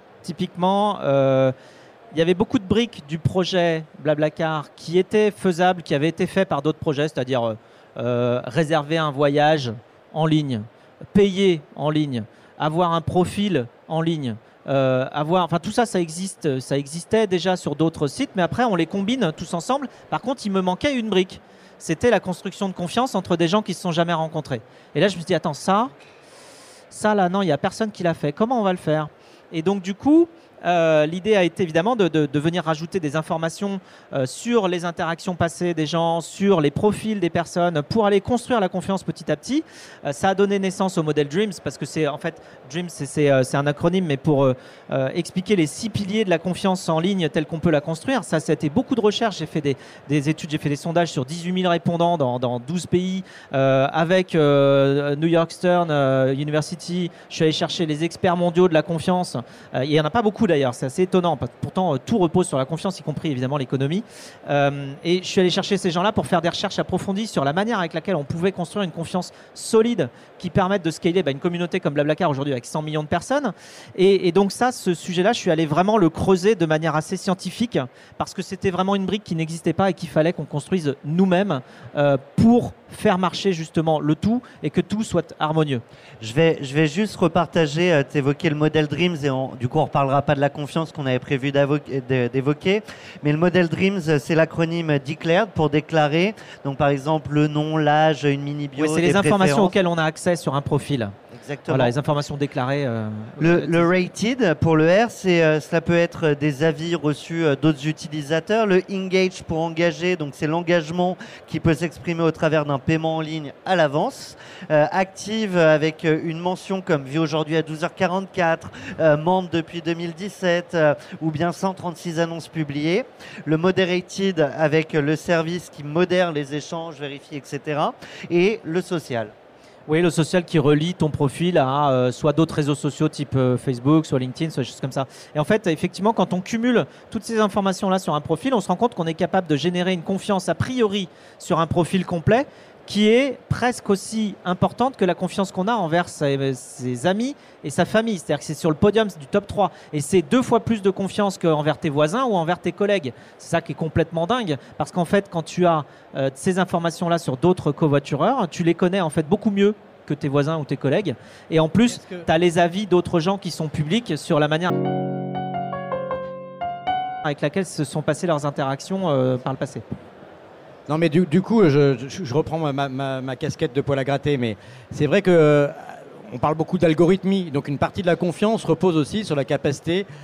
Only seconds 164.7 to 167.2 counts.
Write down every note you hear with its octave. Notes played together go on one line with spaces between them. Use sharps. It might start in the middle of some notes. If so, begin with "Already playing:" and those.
Already playing: C#3 F#3 A#3 D#4 F#4 F5
F#5
F#5
F5
C#5
C5
C5
F5
F#5